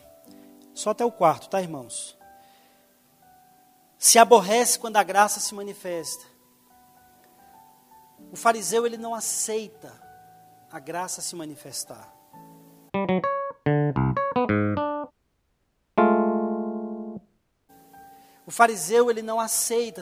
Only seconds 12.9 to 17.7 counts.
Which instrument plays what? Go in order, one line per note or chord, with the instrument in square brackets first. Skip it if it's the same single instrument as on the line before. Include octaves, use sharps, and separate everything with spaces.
[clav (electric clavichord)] G3
F#3
C#5
D3
C2
C#5
B3
G#2
D4
G#3 A3 F4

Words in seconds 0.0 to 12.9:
só até o quarto, tá, irmãos? se aborrece quando a graça se manifesta. O fariseu ele não aceita a graça se manifestar.